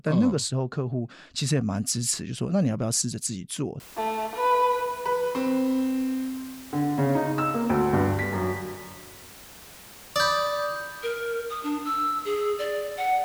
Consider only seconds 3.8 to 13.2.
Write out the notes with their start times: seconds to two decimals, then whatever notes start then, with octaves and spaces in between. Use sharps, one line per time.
3.97 A3
4.36 B4
5.06 B4
5.35 C4
6.73 D3
6.98 C#3
7.15 D#4
7.38 E6
7.54 A#3
7.70 D2
7.93 G2
8.19 B6
8.33 F#2
10.16 D5 B5 D#6 G6
11.03 A#4
11.50 D#6
11.63 D4
11.85 E6
12.25 G#4
12.59 D5
12.97 F#5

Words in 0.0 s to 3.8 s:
但那个时候客户其实也蛮支持，就说，那你要不要试着自己做？